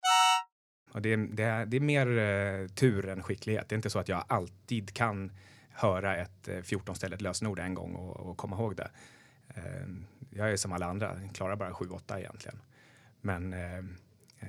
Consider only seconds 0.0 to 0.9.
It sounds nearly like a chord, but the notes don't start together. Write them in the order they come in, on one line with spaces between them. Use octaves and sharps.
F#5 E6 A#5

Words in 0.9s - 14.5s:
Och det, är- det, det är mer eh, tur än skicklighet. Det är inte så att jag alltid kan höra ett eh, 14-ställigt lösenord en gång och, och komma ihåg det. Eh, jag är som alla andra, klarar bara 7-8 egentligen. Men eh,